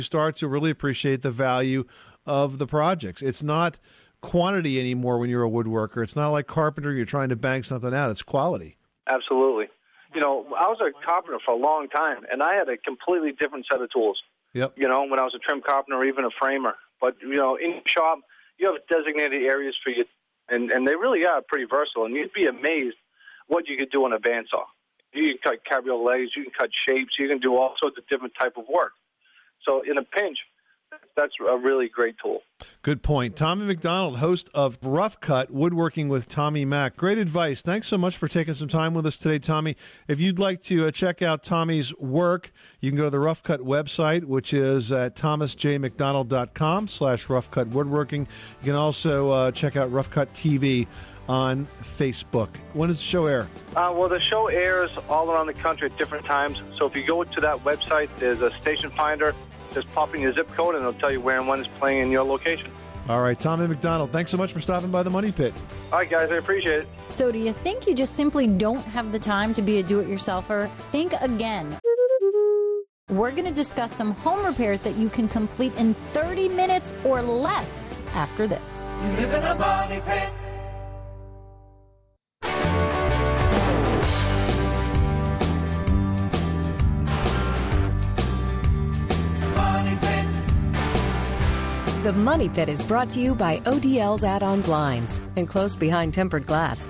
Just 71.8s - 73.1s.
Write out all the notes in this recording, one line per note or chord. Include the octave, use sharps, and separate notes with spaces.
A#4
B4
C5
G4
G#4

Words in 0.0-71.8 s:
start to really appreciate the value of the projects. It's not quantity anymore when you're a woodworker. It's not like carpenter, you're trying to bang something out. It's quality. Absolutely. You know, I was a carpenter for a long time, and I had a completely different set of tools. Yep. You know, when I was a trim carpenter or even a framer. But, you know, in shop, you have designated areas for you, and and they really are pretty versatile. And you'd be amazed what you could do on a bandsaw. You can cut cabriolets, you can cut shapes, you can do all sorts of different type of work. So in a pinch, that's a really great tool. Good point. Tommy Macdonald, host of Rough Cut Woodworking with Tommy Mac. Great advice. Thanks so much for taking some time with us today, Tommy. If you'd like to uh, check out Tommy's work, you can go to the Rough Cut website, which is at thomasjmacdonald.com slash Rough Cut Woodworking. You can also uh, check out Rough Cut TV on Facebook. When does the show air? Uh, well, the show airs all around the country at different times. So if you go to that website, there's a station finder. Just pop in your zip code, and it'll tell you where and when it's playing in your location. All right, Tommy Macdonald, thanks so much for stopping by the Money Pit. All right, guys, I appreciate it. So, do you think you just simply don't have the time to be a do it yourselfer? Think again.